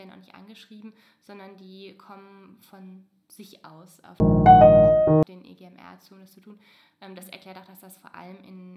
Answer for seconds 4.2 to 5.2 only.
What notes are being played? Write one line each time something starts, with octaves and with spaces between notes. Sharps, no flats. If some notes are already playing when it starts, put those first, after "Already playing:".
Already playing: A#1 G#2 D#3
F#5
D#5
D#3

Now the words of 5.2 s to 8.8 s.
den EGMR zu, um das zu tun. Ähm, das erklärt auch, dass das vor allem in,